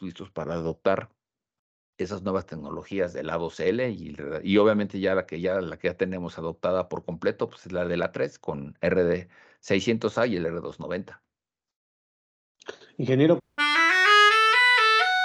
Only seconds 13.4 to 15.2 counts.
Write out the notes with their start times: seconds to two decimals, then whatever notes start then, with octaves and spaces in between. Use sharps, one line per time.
13.58 D4
13.75 E4
13.90 F#4
14.06 G#4
14.30 A4
14.53 B4
14.78 A4
15.01 F#5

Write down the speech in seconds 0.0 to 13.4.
listos para adoptar esas nuevas tecnologías del lado CL y, y obviamente ya la que ya la que ya tenemos adoptada por completo pues es la de la 3 con RD 600A y el R290. Ingeniero,